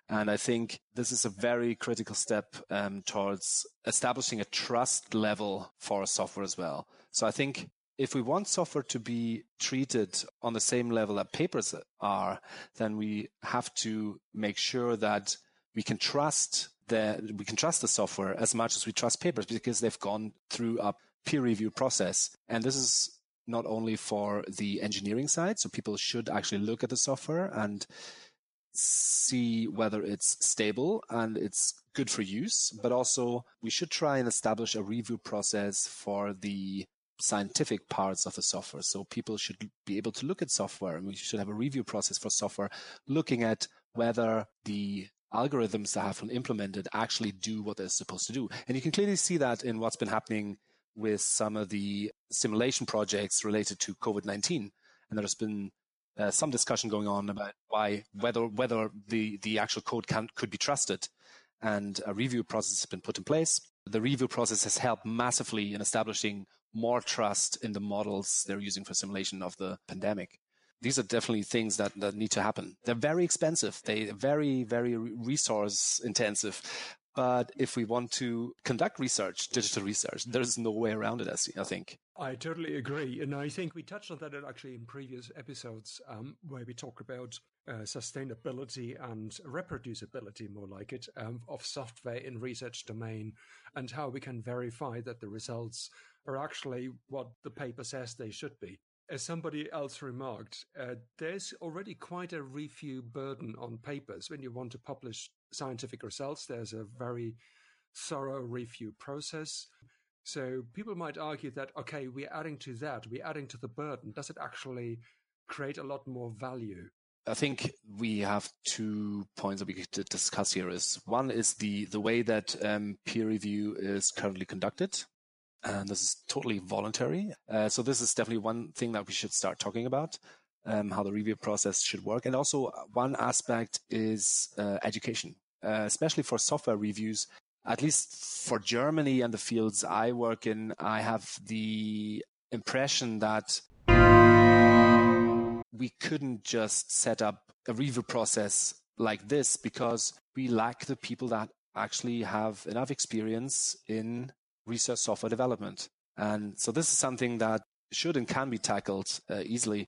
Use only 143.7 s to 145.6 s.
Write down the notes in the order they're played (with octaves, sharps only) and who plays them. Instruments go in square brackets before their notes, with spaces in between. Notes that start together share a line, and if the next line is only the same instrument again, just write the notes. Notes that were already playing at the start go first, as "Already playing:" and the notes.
[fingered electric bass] G#1 [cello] A#2 [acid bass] F4 [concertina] C5 D#5 B5